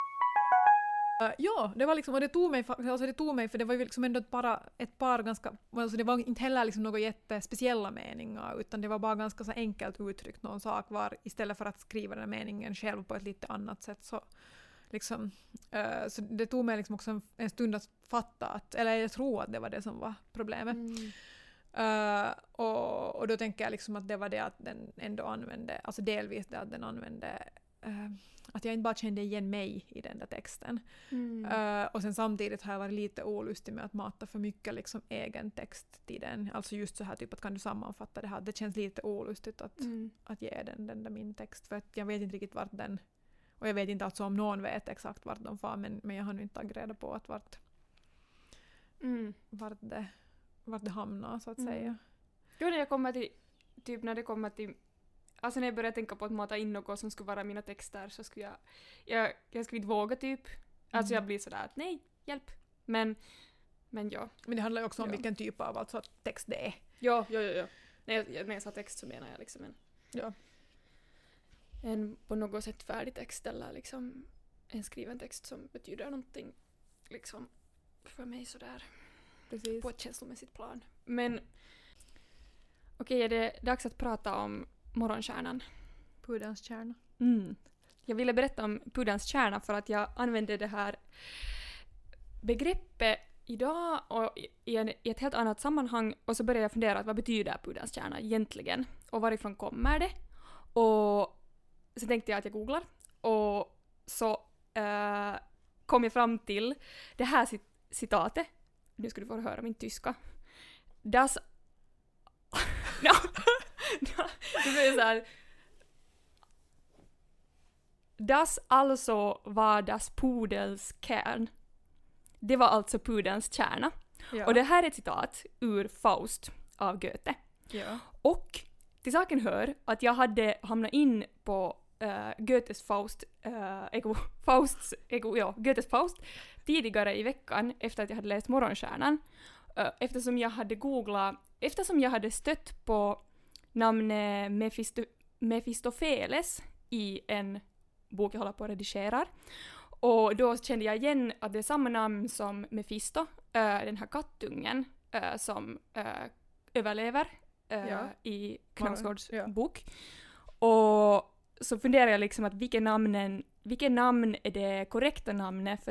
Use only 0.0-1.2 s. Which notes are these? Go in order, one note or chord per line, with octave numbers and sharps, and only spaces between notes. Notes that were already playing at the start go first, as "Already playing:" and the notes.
Already playing: C#6
B5
G#5
F#5
G#5